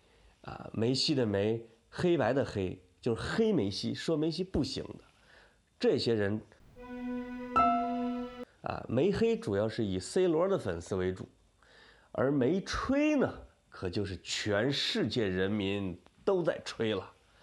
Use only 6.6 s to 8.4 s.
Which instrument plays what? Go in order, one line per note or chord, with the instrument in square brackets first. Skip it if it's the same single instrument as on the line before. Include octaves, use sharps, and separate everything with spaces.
[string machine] B3 B4
[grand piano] F5 E6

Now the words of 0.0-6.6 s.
啊，梅西的梅，黑白的黑，就是黑梅西，说梅西不行的。这些人